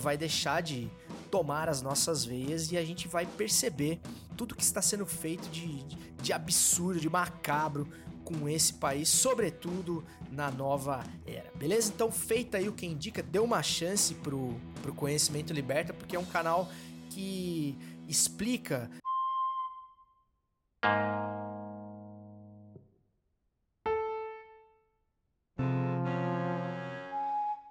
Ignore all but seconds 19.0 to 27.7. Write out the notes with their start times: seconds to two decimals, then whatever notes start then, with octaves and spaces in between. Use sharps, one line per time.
19.04 C6
20.83 G#2 A#3
23.86 A4
25.59 E2 C3 F3 G#3 A4
26.05 F#2 C#4
27.11 G#5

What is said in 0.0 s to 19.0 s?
vai deixar de tomar as nossas veias e a gente vai perceber tudo que está sendo feito de, de absurdo, de macabro com esse país, sobretudo na nova era. Beleza? Então, feita aí o que indica, dê uma chance pro, pro Conhecimento Liberta, porque é um canal que explica